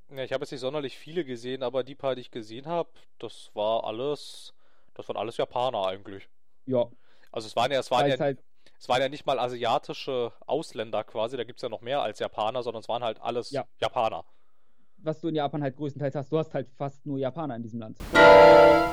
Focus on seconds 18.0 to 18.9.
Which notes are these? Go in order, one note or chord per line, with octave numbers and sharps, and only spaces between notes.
E3 D4 E4 A#4 B4 F5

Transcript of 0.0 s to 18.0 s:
Ja, ich habe jetzt nicht sonderlich viele gesehen, aber die paar, die ich gesehen habe, das war alles, das waren alles Japaner eigentlich. Ja, Also es waren ja, es waren ja, es halt es waren ja nicht mal asiatische Ausländer quasi, da gibt's ja noch mehr als Japaner, sondern es waren halt alles Ja. Japaner. was du in Japan halt größtenteils hast. Du hast halt fast nur Japaner in diesem Land.